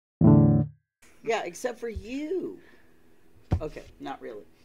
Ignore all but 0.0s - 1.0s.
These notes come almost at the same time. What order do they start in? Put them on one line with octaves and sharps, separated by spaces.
E2 A2 D3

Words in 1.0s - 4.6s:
yeah, except for you. Okay, not really.